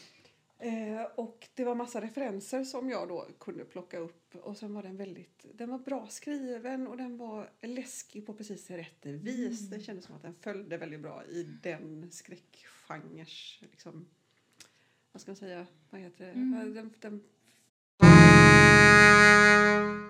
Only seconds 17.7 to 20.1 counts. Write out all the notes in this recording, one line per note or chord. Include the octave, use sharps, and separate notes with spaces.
F1 D#3 F3 G#3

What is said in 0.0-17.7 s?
Eh, och det var massa referenser som jag då kunde plocka upp. Och sen var den väldigt, den var bra skriven och den var läskig på precis rätt vis. Mm. Det kändes som att den följde väldigt bra i den skräckgenres, liksom, vad ska man säga, vad heter det? Mm. Den, den,